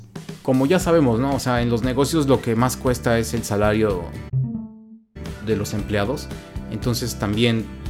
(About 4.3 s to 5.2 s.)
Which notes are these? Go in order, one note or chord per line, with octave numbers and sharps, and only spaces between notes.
C3
A#3
A3